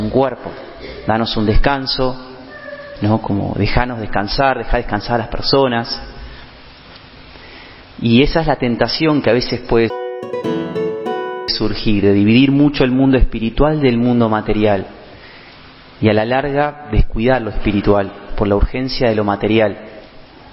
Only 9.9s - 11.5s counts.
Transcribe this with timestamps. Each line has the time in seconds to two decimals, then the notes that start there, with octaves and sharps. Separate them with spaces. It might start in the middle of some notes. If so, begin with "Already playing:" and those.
Already playing: F#4 B4
10.23 C#5
10.33 B4
10.44 F#2 E3 B3 E4 A4
10.75 A4 C#5
11.06 F#4 B4